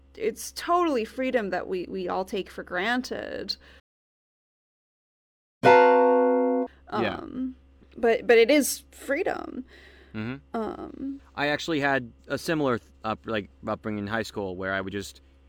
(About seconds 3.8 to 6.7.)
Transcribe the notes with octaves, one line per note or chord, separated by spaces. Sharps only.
C4 F#4 B4 F5 A5 A#5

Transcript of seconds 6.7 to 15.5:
Yeah. But but it is freedom. Mhm. Um I actually had a similar up like upbringing in high school where I would just